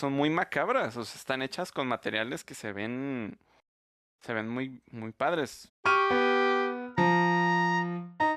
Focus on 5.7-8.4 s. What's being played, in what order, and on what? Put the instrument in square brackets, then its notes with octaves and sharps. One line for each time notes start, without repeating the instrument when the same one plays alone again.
[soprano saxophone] G4 [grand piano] C#6 F6 D#7
[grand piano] B3
[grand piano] F3 [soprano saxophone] A#5
[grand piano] D#4 [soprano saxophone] A#5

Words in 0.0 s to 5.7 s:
son muy macabras, o sea, están hechas con materiales que se ven se ven muy muy padres.